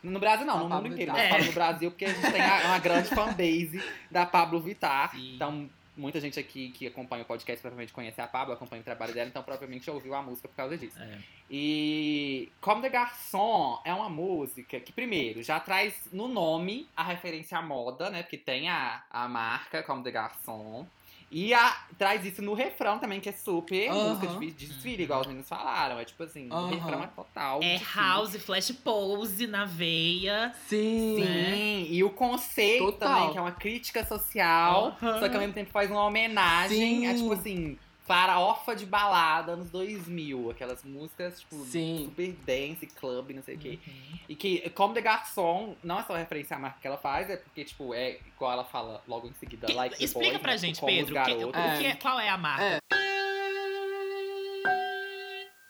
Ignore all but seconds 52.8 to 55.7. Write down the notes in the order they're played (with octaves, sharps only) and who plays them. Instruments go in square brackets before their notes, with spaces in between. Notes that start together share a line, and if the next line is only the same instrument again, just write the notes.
[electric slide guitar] G4 [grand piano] G6 G#6
[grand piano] F#5 G6